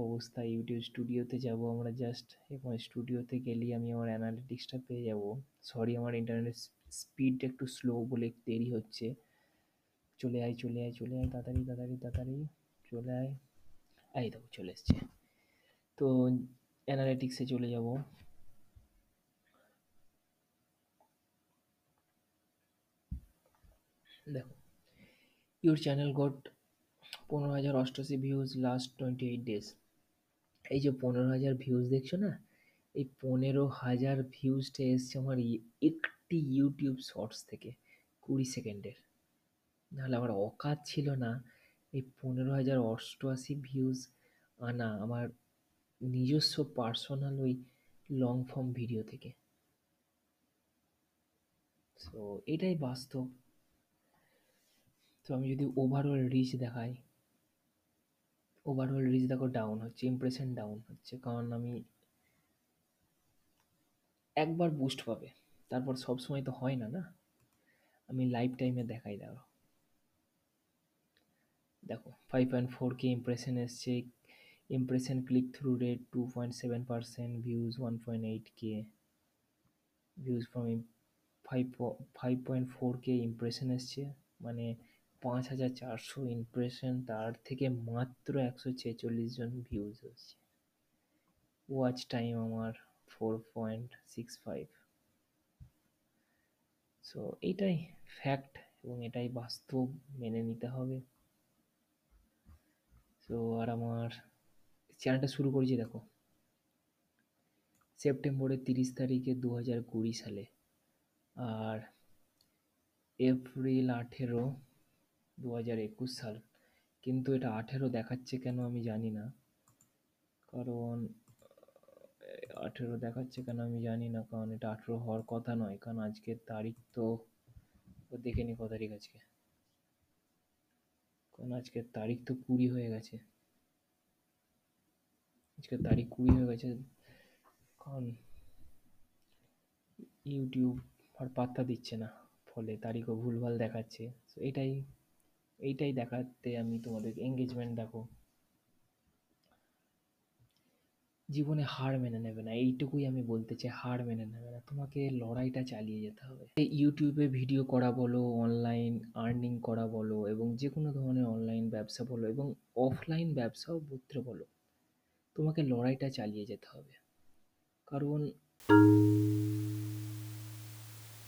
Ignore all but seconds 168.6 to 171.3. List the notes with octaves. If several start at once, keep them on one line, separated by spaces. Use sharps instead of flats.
A2 D#4 G#4 A#5 F6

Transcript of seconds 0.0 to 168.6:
অবস্থা। ইউটিউব স্টুডিওতে যাব আমরা জাস্ট এবং স্টুডিওতে গেলেই আমি আমার অ্যানালিটিক্সটা পেয়ে যাব। সরি আমার ইন্টারনেটের স্পিড একটু স্লো বলে দেরি হচ্ছে। চলে আয় চলে আয় চলে আয়, তাড়াতাড়ি তাড়াতাড়ি তাড়াতাড়ি, চলে আয়। এই দেখো, চলে এসছে। তো অ্যানালিটিক্সে চলে যাব। দেখো ইউর চ্যানেল গট পনেরো হাজার অষ্টআশি views last twenty eight days এই যে পনেরো হাজার ভিউজ দেখছ না? এই পনেরো হাজার ভিউজটা এসছে আমার একটি ইউটিউব শর্টস থেকে, কুড়ি সেকেন্ডের। নাহলে আমার অকাত ছিল না এই পনেরো হাজার অষ্টআশি ভিউজ আনা আমার নিজস্ব পার্সোনাল ওই লং ফর্ম ভিডিও থেকে। সো এটাই বাস্তব। তো আমি যদি ওভারঅল রিচ দেখাই ওভারঅল রিচ দেখো ডাউন হচ্ছে ইমপ্রেশন ডাউন হচ্ছে, কারণ আমি একবার বুস্ট পাবে, তারপর সব সময় তো হয় না না? আমি লাইফ টাইমে দেখাই দেখো। দেখো five point four K impression এসছে impression click through rate two point seven percent views one point eight K views from five five point four K impression এসছে মানে পাঁচ হাজার চারশো ইমপ্রেশন তার থেকে মাত্র একশো ছেচল্লিশ জন ভিউজ হচ্ছে। ওয়াচ টাইম আমার four point six five so এটাই ফ্যাক্ট এবং এটাই বাস্তব মেনে নিতে হবে। সো আর আমার চ্যানেলটা শুরু করেছি দেখো। সেপ্টেম্বরের তিরিশ তারিখে দু হাজার কুড়ি সালে। আর এপ্রিল আঠেরো দু হাজার একুশ সাল। কিন্তু এটা আঠেরো দেখাচ্ছে কেন আমি জানি না। কারণ আঠেরো দেখাচ্ছে কেন আমি জানি না, কারণ এটা আঠেরো হওয়ার কথা নয়, কারণ আজকের তারিখ তো দেখে নি ক তারিখ আজকে। কারণ আজকের তারিখ তো কুড়ি হয়ে গেছে। আজকের তারিখ কুড়ি হয়ে গেছে। কারণ ইউটিউব আর পাত্তা দিচ্ছে না। ফলে তারিখও ভুলভাল দেখাচ্ছে। এটাই এইটাই দেখাতে আমি তোমাদের এঙ্গেজমেন্ট দেখো। জীবনে হার মেনে নেবে না, এইটুকুই আমি বলতে চাই, হার মেনে নেবে না। তোমাকে লড়াইটা চালিয়ে যেতে হবে। ইউটিউবে ভিডিও করা বলো অনলাইন আর্নিং করা বলো, এবং যে কোনো ধরনের অনলাইন ব্যবসা বলো, এবং অফলাইন ব্যবসাও বুঝতে বলো, তোমাকে লড়াইটা চালিয়ে যেতে হবে। কারণ